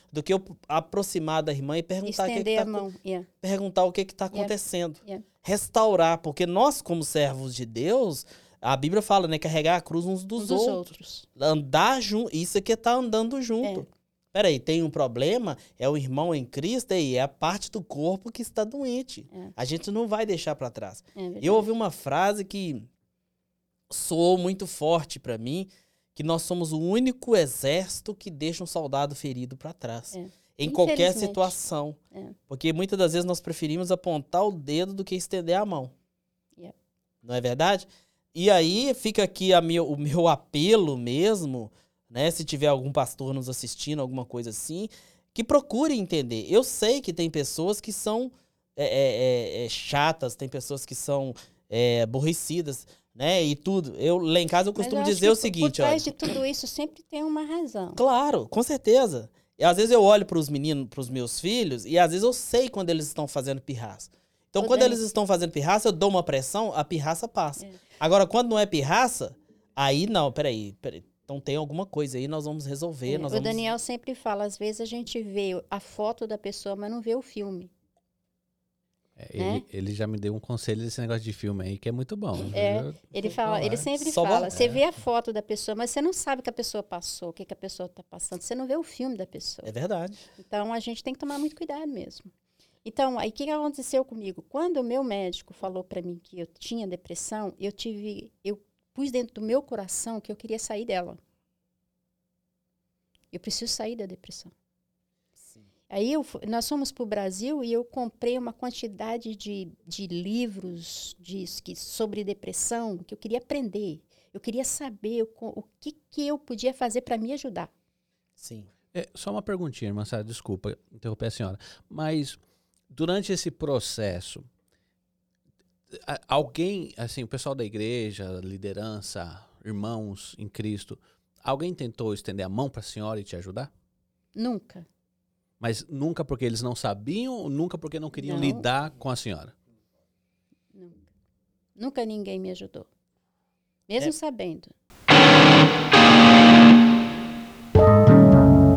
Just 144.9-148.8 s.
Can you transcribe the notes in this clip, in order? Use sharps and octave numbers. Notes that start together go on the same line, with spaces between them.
D3 D#3 G3 B3 C#4 D4
A#3 D4 D#4 F4 G4 G#4
A1 F#2 A4 D#5
G#2
A#2 D#3 G3 A3 C#4
C2 F#2 C#3